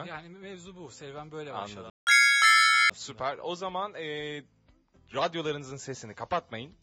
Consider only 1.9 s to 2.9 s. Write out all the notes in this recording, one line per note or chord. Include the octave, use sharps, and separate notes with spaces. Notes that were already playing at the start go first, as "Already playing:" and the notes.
F6 G#6 C7 C#7
E6 A6 C7